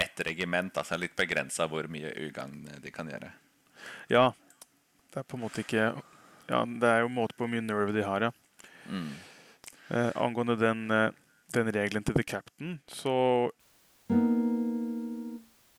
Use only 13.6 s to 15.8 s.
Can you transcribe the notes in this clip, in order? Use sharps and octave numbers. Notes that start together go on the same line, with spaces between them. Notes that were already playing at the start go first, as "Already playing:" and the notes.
A#3 B3 D#4